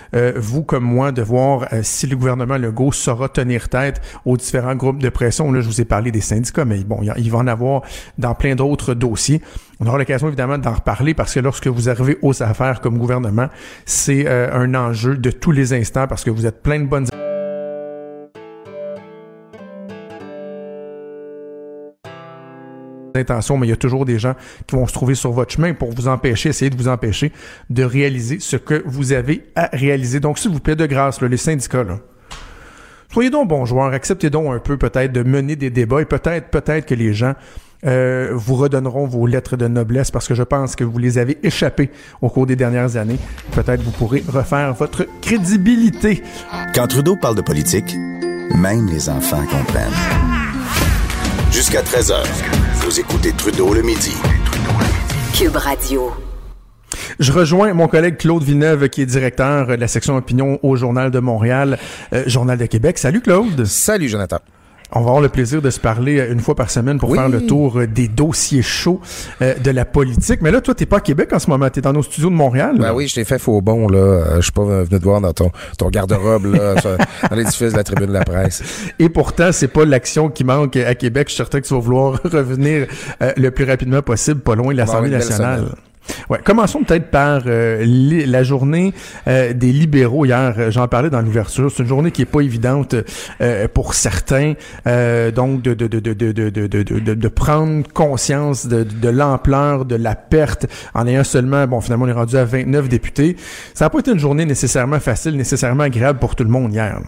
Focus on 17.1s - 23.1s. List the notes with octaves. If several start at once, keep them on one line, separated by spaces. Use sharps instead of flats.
D3 G3
E3 A3
D3 G3
E3 A3
A3
G3 C4
E3 A3
E3
D3 G3
C3 E3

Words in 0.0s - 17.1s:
euh, vous comme moi, de voir si le gouvernement Legault saura tenir tête aux différents groupes de pression. Là, je vous ai parlé des syndicats, mais bon, il va en avoir dans plein d'autres dossiers. On aura l'occasion évidemment d'en reparler parce que lorsque vous arrivez aux affaires comme gouvernement, c'est euh, un enjeu de tous les instants parce que vous êtes plein de bonnes